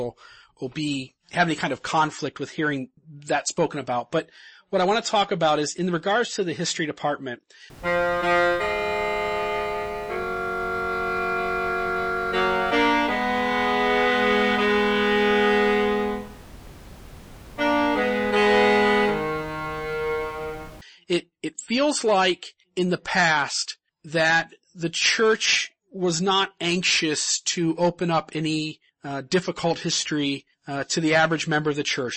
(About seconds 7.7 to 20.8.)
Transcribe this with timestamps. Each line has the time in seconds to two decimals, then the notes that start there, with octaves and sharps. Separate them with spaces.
7.84 F3
8.22 F3
8.58 F3 G#3
10.08 F#3 A#3
12.33 F#3 A#3
12.70 A#3 D4
13.08 G#3 B3
14.58 G#3 B3
17.58 A#3 D4
17.95 G#3 B3
18.33 G#3 B3
19.07 D#3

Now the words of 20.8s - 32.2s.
it, it feels like in the past that the church was not anxious to open up any uh, difficult history uh, to the average member of the church.